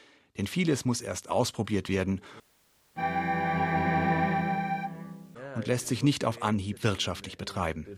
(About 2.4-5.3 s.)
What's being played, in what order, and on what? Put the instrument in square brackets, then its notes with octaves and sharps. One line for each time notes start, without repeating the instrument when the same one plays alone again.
[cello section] F2 E3 G3 [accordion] G5